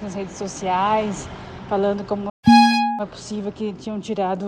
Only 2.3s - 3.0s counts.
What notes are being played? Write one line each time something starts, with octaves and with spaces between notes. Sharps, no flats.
A#3 G#5